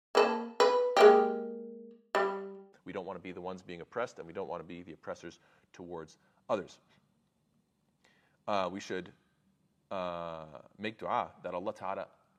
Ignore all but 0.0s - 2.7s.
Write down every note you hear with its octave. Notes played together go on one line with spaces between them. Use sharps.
A#3 B4 A5
B4
G#3 A#3 G4
G3